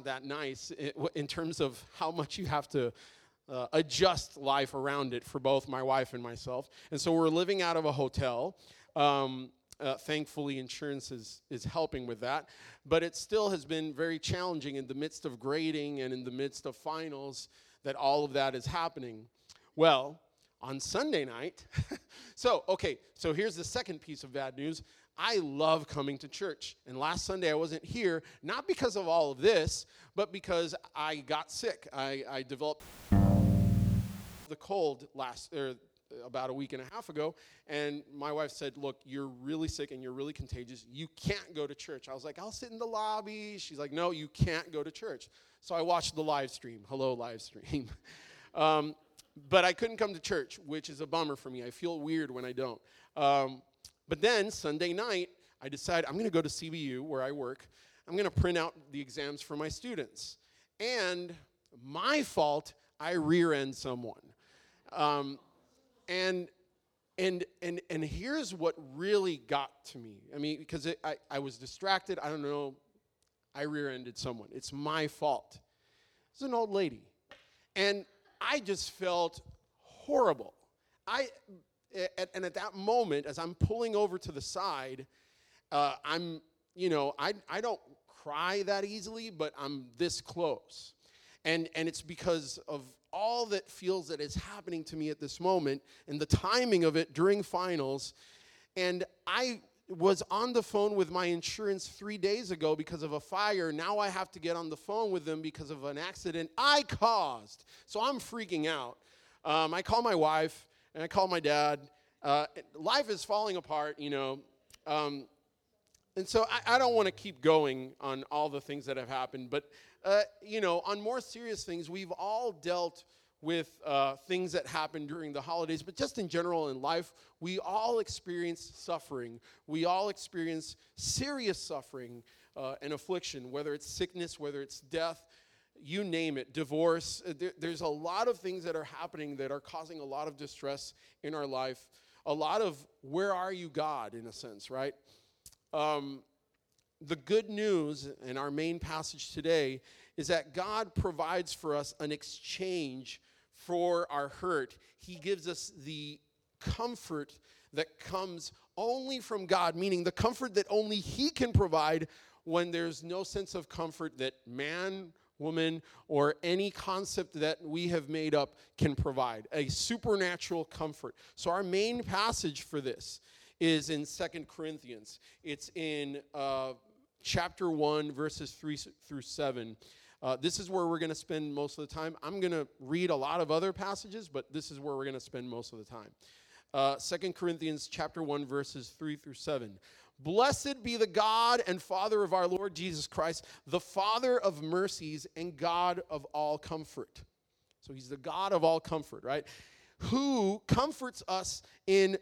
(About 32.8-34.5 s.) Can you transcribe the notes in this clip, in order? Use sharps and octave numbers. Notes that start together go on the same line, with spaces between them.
A#1 G2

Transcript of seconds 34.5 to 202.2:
the cold last, er, about a week and a half ago, and my wife said, Look, you're really sick and you're really contagious. You can't go to church. I was like, I'll sit in the lobby. She's like, No, you can't go to church. So I watched the live stream. Hello, live stream. um, but I couldn't come to church, which is a bummer for me. I feel weird when I don't. Um, but then Sunday night, I decide I'm going to go to CBU where I work. I'm going to print out the exams for my students. And my fault, I rear end someone. Um, and and and and here's what really got to me. I mean, because it, I I was distracted. I don't know. I rear-ended someone. It's my fault. It's an old lady, and I just felt horrible. I and at that moment, as I'm pulling over to the side, uh, I'm you know I I don't cry that easily, but I'm this close, and and it's because of all that feels that is happening to me at this moment and the timing of it during finals. And I was on the phone with my insurance three days ago because of a fire. Now I have to get on the phone with them because of an accident I caused. So I'm freaking out. Um, I call my wife and I call my dad. Uh, life is falling apart, you know. Um, and so I, I don't want to keep going on all the things that have happened, but uh, you know, on more serious things, we've all dealt with uh, things that happen during the holidays, but just in general in life, we all experience suffering. We all experience serious suffering uh, and affliction, whether it's sickness, whether it's death, you name it, divorce. Uh, there, there's a lot of things that are happening that are causing a lot of distress in our life. A lot of where are you, God, in a sense, right? Um, the good news in our main passage today is that God provides for us an exchange for our hurt. He gives us the comfort that comes only from God, meaning the comfort that only He can provide when there's no sense of comfort that man, woman, or any concept that we have made up can provide. A supernatural comfort. So, our main passage for this is in Second Corinthians. It's in uh, chapter 1, verses 3 through 7. Uh, this is where we're going to spend most of the time. I'm going to read a lot of other passages, but this is where we're going to spend most of the time. Uh, 2 Corinthians chapter 1, verses 3 through 7. Blessed be the God and Father of our Lord Jesus Christ, the Father of mercies and God of all comfort. So he's the God of all comfort, right? Who comforts us in